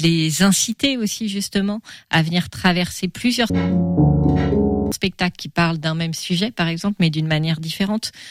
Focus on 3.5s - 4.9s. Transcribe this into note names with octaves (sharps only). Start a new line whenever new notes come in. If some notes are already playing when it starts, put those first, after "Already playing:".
Already playing: F#2 F3
F3
D2
F#2
G#3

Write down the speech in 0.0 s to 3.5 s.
les inciter aussi justement à venir traverser plusieurs